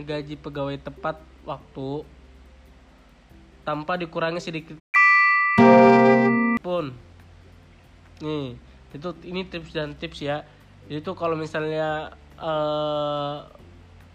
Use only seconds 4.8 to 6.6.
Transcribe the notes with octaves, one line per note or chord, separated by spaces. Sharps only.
D6 B6 D7
C3 A#3 G4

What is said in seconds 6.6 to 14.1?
pun. Nih, itu ini tips dan tips ya. Jadi tuh kalau misalnya eh,